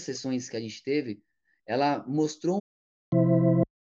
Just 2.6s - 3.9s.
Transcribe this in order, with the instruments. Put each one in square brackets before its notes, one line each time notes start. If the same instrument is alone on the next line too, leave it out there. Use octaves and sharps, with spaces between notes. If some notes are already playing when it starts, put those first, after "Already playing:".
[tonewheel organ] C3 F3 E4 C5 E5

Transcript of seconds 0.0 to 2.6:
sessões que a gente teve, ela mostrou